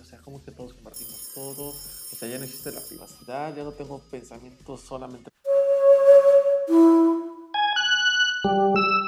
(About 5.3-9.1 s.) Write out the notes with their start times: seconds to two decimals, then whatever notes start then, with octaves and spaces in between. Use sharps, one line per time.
5.46 C#5
6.69 E4
7.54 G#5
7.76 F#6
8.45 G3
8.76 E6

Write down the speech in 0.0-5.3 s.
sea, como que todos compartimos todo, o sea, ya no existe la privacidad, ya no tengo pensamientos solamente